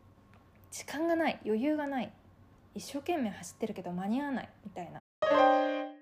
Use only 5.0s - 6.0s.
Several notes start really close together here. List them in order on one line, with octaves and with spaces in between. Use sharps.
D#5 C#5 D4 C5 G5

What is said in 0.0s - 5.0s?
時間がない余裕がない一生懸命走ってるけど間に合わないみたいな。